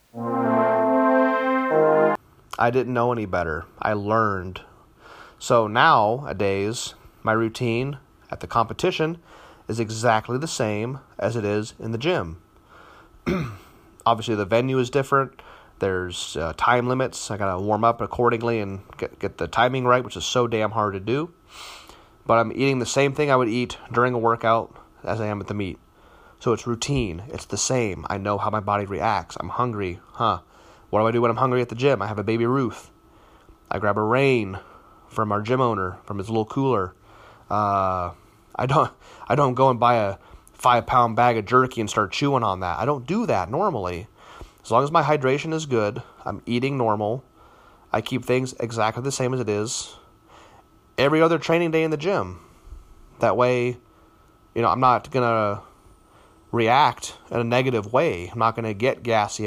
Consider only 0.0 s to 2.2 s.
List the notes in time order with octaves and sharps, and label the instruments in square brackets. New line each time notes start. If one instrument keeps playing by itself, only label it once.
[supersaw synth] A#2 C4
[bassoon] A3
[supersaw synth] C4 C5
[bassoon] D#3 [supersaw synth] G#3 F4